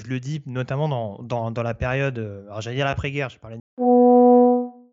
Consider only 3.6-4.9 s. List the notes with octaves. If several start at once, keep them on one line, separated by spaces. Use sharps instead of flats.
B3